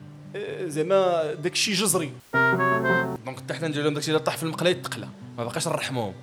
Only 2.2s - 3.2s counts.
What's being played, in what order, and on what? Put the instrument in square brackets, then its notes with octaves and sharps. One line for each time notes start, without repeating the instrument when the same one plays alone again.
[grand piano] C3 [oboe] A#4
[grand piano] F#3
[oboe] C#5
[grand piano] A3
[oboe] C5
[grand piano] F#3